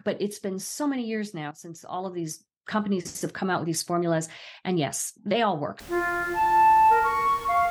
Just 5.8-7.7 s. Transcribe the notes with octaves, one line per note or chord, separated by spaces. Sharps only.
F4
A5
A#4
C#6
F5